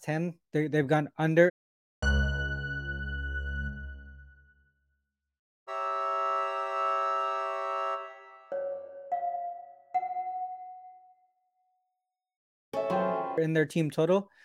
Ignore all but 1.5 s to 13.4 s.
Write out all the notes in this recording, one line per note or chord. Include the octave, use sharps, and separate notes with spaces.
C#2 F#6
G4 C#5 E5 A#5 E6
C#5
F5
F#5
C#4 A4 E5
F#3 C4 F4 G#4 B4 G5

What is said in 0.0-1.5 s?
10. they have gone under